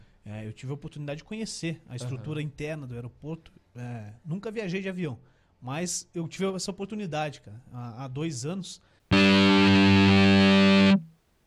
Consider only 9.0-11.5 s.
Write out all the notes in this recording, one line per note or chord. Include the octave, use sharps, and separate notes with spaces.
G3 D4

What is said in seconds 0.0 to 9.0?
É. É, eu tive a oportunidade de conhecer a estrutura interna do aeroporto. É, nunca viajei de avião, mas eu tive essa oportunidade, cara, há, há dois anos.